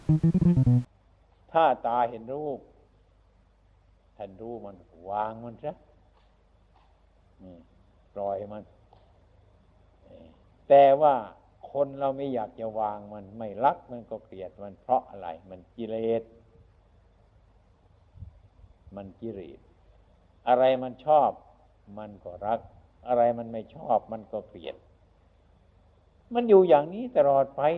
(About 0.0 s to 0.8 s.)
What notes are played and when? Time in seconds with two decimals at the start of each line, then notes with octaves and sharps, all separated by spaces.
0.09 D#3
0.23 E3
0.34 F#3
0.41 E3
0.45 F3
0.56 C3
0.66 B2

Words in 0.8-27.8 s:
ถ้าตาเห็นรูปท่านรู้มันวางมันซะปล่อยมันแต่ว่าคนเราไม่อยากจะวางมัน ไม่รักมันก็เกลียดมันเพราะอะไร มันกิเลสมันกิเลสอะไรมันชอบมันก็รักอะไรมันไม่ชอบมันก็เกลียดมันอยู่อย่างนี้ตลอดไป